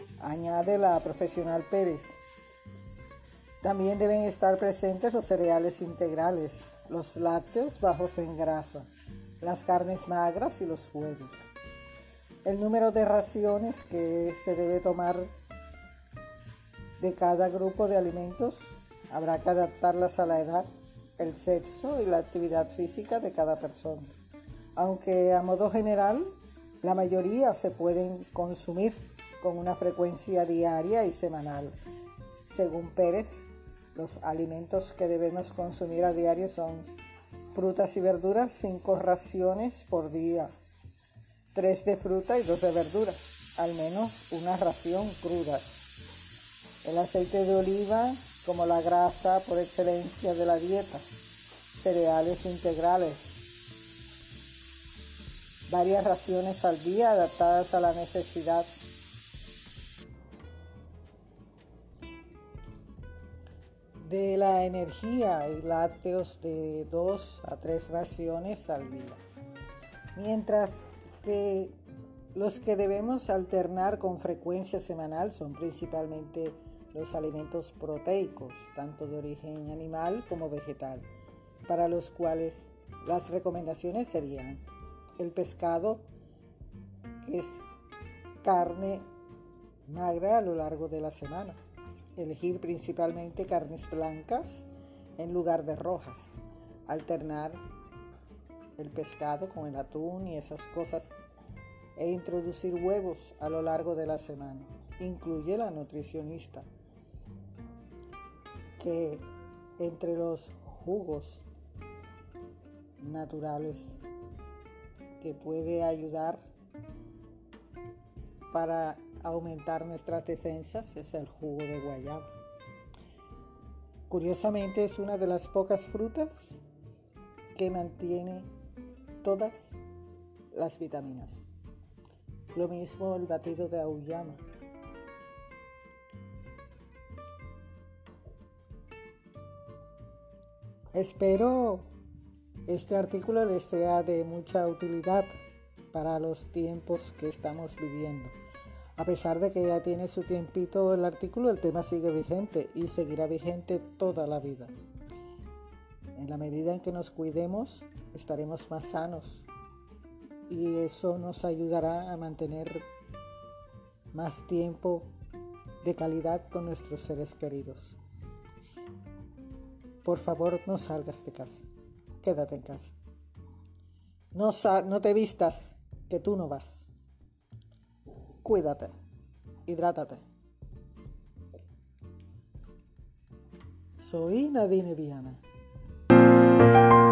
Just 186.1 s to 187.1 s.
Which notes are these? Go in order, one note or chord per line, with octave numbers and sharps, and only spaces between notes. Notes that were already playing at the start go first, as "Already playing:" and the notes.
Already playing: A#2 F3 C4
A#2 A#3
G5
C6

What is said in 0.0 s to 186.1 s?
añade la profesional Pérez. También deben estar presentes los cereales integrales, los lácteos bajos en grasa, las carnes magras y los huevos. El número de raciones que se debe tomar de cada grupo de alimentos habrá que adaptarlas a la edad, el sexo y la actividad física de cada persona. Aunque a modo general, la mayoría se pueden consumir con una frecuencia diaria y semanal. Según Pérez, los alimentos que debemos consumir a diario son frutas y verduras, cinco raciones por día, tres de fruta y dos de verdura, al menos una ración cruda. El aceite de oliva como la grasa por excelencia de la dieta, cereales integrales, varias raciones al día adaptadas a la necesidad. De la energía y lácteos de dos a tres raciones al día. Mientras que los que debemos alternar con frecuencia semanal son principalmente los alimentos proteicos, tanto de origen animal como vegetal, para los cuales las recomendaciones serían el pescado, que es carne magra a lo largo de la semana, elegir principalmente carnes blancas en lugar de rojas, alternar el pescado con el atún y esas cosas e introducir huevos a lo largo de la semana. Incluye la nutricionista que entre los jugos naturales que puede ayudar para aumentar nuestras defensas es el jugo de guayaba. Curiosamente es una de las pocas frutas que mantiene todas las vitaminas. Lo mismo el batido de auyama. Espero este artículo les sea de mucha utilidad para los tiempos que estamos viviendo. A pesar de que ya tiene su tiempito el artículo, el tema sigue vigente y seguirá vigente toda la vida. En la medida en que nos cuidemos, estaremos más sanos y eso nos ayudará a mantener más tiempo de calidad con nuestros seres queridos. por favor no salgas de casa. Quédate en casa. No, no te vistas, que tú no vas. Cuídate, hidrátate. Soy Nadine Viana,